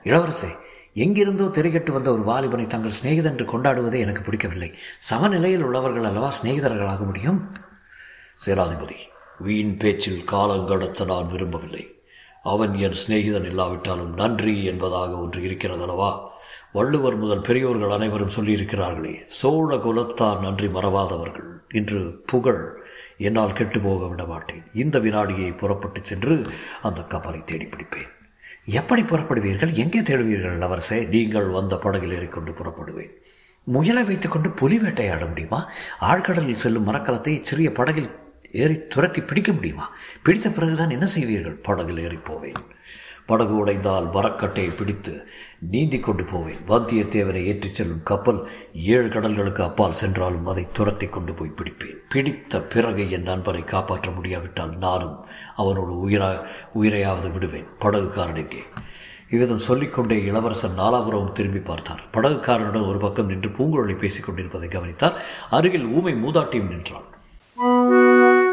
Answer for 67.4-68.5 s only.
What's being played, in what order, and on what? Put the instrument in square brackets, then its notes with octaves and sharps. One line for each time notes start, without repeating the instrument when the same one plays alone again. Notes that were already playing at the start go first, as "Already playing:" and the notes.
[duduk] B3 [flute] B5
[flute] F#4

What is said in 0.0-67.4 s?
இளவரசே எங்கிருந்தோ திரைகட்டு வந்த ஒரு வாலிபனை தங்கள் சிநேகிதன் என்று கொண்டாடுவதே எனக்கு பிடிக்கவில்லை. சமநிலையில் உள்ளவர்கள் அல்லவா சிநேகிதர்களாக முடியும்? சேராதிபதி வீண் பேச்சில் காலங்கடத்த நான் விரும்பவில்லை. அவன் என் சிநேகிதன் இல்லாவிட்டாலும் நன்றி என்பதாக ஒன்று இருக்கிறதல்லவா வள்ளுவர் முதல் பெரியோர்கள் அனைவரும் சொல்லியிருக்கிறார்களே சோழ குலத்தார் நன்றி மறவாதவர்கள். இன்று புகழ் என்னால் கெட்டு போக விட மாட்டேன். இந்த வினாடியை புறப்பட்டு சென்று அந்த கப்பலை தேடி பிடிப்பேன். எப்படி புறப்படுவீர்கள்? எங்கே தேடுவீர்கள் இளவரசே? நீங்கள் வந்த படகில் ஏறிக்கொண்டு புறப்படுவேன். முயலை வைத்துக்கொண்டு புலி வேட்டையாட முடியுமா? ஆழ்கடலில் செல்லும் மரக்கலத்தை சிறிய படகில் ஏறி துரத்தி பிடிக்க முடியுமா? பிடித்த பிறகுதான் என்ன செய்வீர்கள்? படகில் ஏறி போவேன். படகு உடைந்தால் மரக்கட்டையை பிடித்து நீந்தி கொண்டு போவேன். வந்தியத்தேவனை ஏற்றிச் செல்லும் கப்பல் ஏழு கடல்களுக்கு அப்பால் சென்றாலும் அதை துரத்தி கொண்டு போய் பிடிப்பேன். பிடித்த பிறகு என் நண்பரை காப்பாற்ற முடியாவிட்டால் நானும் அவனோடு உயிரா உயிரையாவது விடுவேன். படகுக்காரனுக்கே இவ்விதம் சொல்லிக்கொண்டே இளவரசர் நாலாபுரமும் திரும்பி பார்த்தார். படகுக்காரனுடன் ஒரு பக்கம் நின்று பூங்குழலி பேசிக் கொண்டிருப்பதை கவனித்தார் அருகில் ஊமை மூதாட்டியும் நின்றான்.